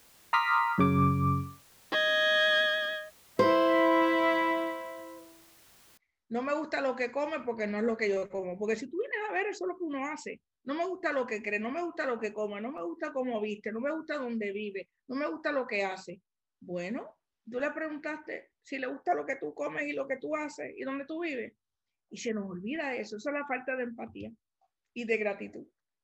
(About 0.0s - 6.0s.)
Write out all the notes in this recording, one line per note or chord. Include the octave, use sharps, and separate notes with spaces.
A#5 C6 D6 D#6 F6 B6
F#2 C#3 D6
D#5 G#6
E4 C5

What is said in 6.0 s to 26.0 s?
no me gusta lo que come porque no es lo que yo como. Porque si tú vienes a ver, eso es lo que uno hace. No me gusta lo que cree, no me gusta lo que come, no me gusta cómo viste, no me gusta dónde vive, no me gusta lo que hace. Bueno, tú le preguntaste si le gusta lo que tú comes y lo que tú haces y dónde tú vives. Y se nos olvida eso. Eso es la falta de empatía y de gratitud.